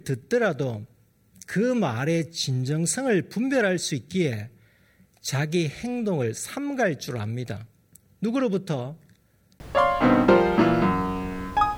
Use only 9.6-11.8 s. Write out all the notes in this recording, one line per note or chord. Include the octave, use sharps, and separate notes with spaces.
C#5 D5 F5 C6
G2 B2 D#3 B3 C4
F3 G3 F4 A#4 C5
A#2 E3 F4
F#2
G#5 D#6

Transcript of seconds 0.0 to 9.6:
듣더라도 그 말의 진정성을 분별할 수 있기에 자기 행동을 삼갈 줄 압니다. 누구로부터